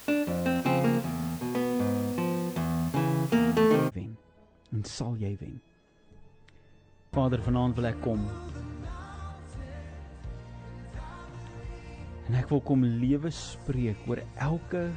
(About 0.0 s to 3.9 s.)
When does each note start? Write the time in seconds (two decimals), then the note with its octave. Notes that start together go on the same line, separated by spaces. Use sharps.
0.08 D4
0.27 F2
0.46 C4
0.65 C#3 F3 C4
0.84 A#3
1.04 E2
1.41 B2
1.55 B3
1.79 G#2
2.18 F3
2.56 E2
2.94 C#3 E3
3.32 E2 A#3
3.57 A3
3.71 C3 D#3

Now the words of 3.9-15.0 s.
wen en sal jy wen. Vader, vanaand wil ek kom. En ek wil kom lewe spreek oor elke